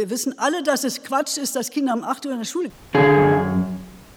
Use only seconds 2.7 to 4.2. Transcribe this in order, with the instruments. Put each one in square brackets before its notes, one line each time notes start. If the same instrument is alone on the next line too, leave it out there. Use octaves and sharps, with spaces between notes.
[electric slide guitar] D3 G#4
F#2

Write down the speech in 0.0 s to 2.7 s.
Wir wissen alle, dass es Quatsch ist, dass Kinder um 8 Uhr in der Schule